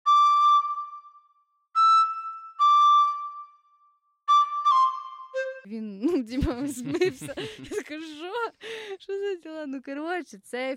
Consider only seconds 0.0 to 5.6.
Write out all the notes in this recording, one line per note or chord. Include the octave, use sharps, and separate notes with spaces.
D6
E6
D6
D6
D6
C6
C5